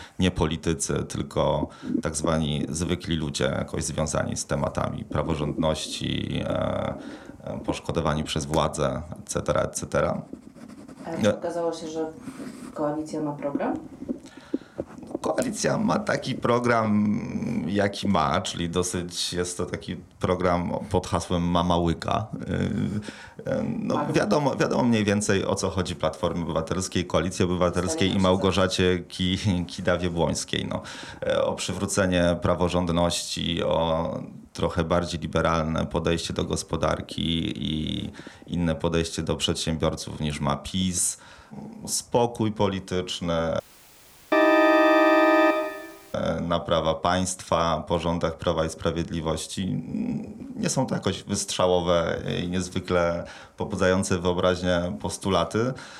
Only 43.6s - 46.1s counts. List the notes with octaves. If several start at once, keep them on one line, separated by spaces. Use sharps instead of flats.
D#4 E4 G4 D#5 A5 D6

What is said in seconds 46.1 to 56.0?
naprawa państwa po rządach Prawa i Sprawiedliwości nie są to jakoś wystrzałowe i niezwykle pobudzające wyobraźnię postulaty.